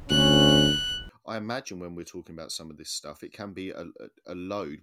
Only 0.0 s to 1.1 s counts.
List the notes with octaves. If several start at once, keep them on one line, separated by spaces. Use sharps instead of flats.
D2 C#4 F#6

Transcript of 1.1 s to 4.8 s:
I imagine when we're talking about some of this stuff, it can be a, a, a load.